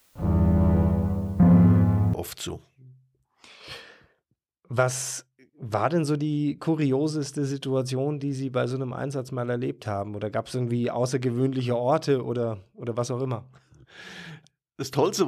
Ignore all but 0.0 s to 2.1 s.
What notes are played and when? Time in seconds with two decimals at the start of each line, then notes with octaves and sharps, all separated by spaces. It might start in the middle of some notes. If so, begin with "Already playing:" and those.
0.17 G1 E2
1.40 F2 G#2 F3 B3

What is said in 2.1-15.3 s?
oft so. Was war denn so die kurioseste Situation, die Sie bei so einem Einsatz mal erlebt haben? Oder gab es irgendwie außergewöhnliche Orte oder, oder was auch immer? Das Tollste,